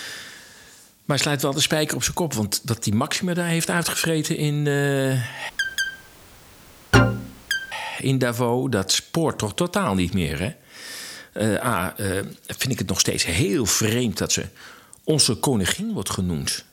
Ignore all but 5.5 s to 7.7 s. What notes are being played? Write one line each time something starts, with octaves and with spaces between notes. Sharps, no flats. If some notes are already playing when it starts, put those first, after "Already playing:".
G6
G6
A#1 A#2 G3 C4 F6
G6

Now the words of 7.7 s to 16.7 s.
in Davos, dat spoort toch totaal niet meer. Hè? A, uh, vind ik het nog steeds heel vreemd dat ze onze koningin wordt genoemd.